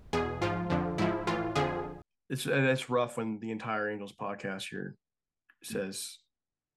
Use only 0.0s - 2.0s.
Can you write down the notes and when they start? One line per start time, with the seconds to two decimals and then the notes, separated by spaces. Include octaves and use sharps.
0.13 E2 B2 G#4
0.41 G#2 F3 F4
0.70 F2 D3 F3
0.98 G#2 F3 E4
1.27 A2 E3 F4
1.56 F2 D3 F3 G#4